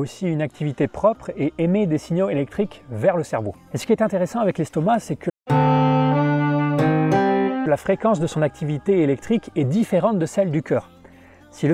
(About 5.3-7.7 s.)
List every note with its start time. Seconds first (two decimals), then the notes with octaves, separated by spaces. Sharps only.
5.49 D3 C4
6.14 D4
6.79 D#3 C4
7.12 G3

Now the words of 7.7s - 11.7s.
la fréquence de son activité électrique est différente de celle du cœur. Si le